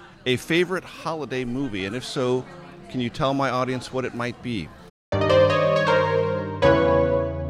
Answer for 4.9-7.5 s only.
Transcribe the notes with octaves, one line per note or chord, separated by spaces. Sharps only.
G2 D#3 D5
D#5
C5 D5
C#5 D#5
C#5
A#4 C5
E2 C#3 E3 B4 C#5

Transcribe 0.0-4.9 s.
a favorite holiday movie? And if so, can you tell my audience what it might be?